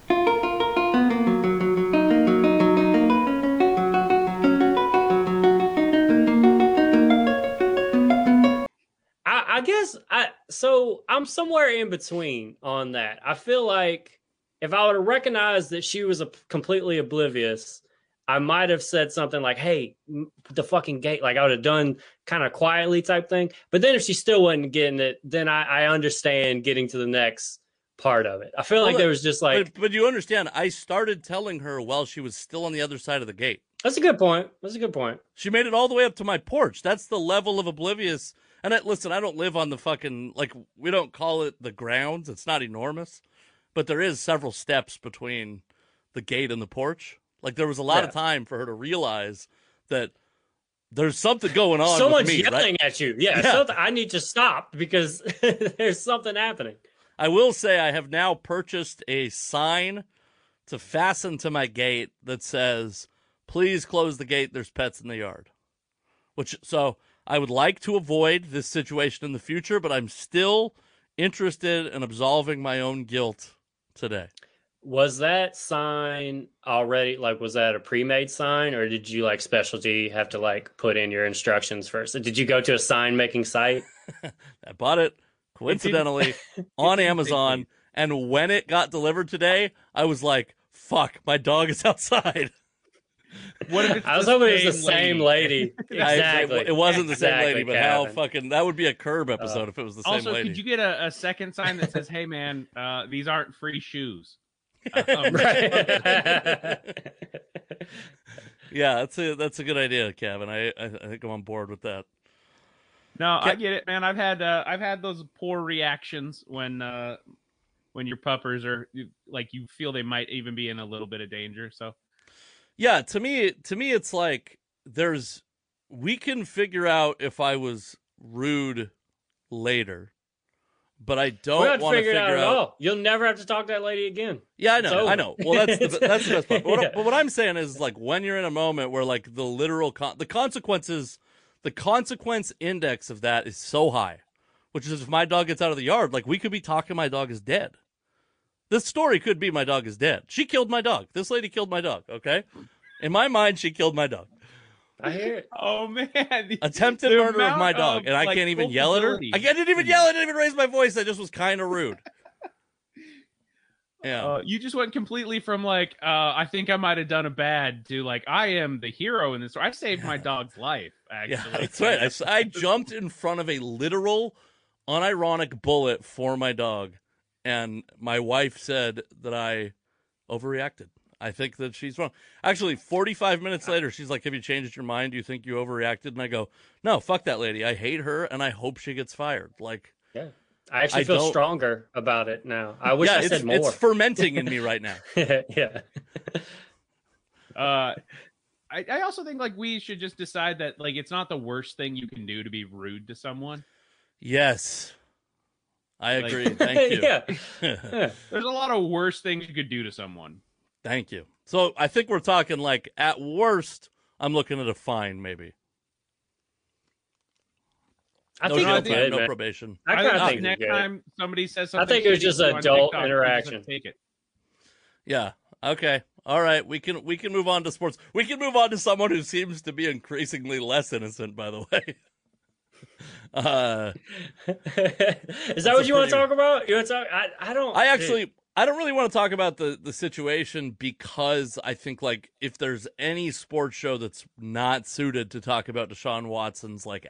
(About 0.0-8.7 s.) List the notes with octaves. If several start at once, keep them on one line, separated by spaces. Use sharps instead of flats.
F4
A#4
F4
A#4
F4
B3
A#3
F#3
F#3
F#3
F#3
D#4
A#3
F#3
D#4
F#3
D#4
A#3
B4
C#4
C#4
F#4
F#3
F#4
F#4
F#3
C#4
F#4
B4
F#4
F#3
F#3
F#4
F#4
D#4
D#4
A#3
A#3
F#4
F#4
D#4
A#3
F5
C#5
C#5
F#4
C#5
B3
F5
B3
C#5